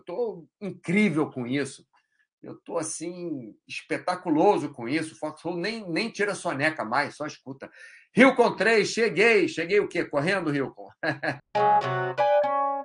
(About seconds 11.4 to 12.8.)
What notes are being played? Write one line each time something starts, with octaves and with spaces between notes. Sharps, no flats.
C#3 F#3 G#3
C3 F#3 F#4
B4 D5 G5 G#5
C#4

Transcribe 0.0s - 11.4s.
Estou incrível com isso. Eu estou assim, espetaculoso com isso. Foxhold nem, nem tira soneca mais, só escuta. Hilcon 3, cheguei. Cheguei o quê? Correndo, Hilcon?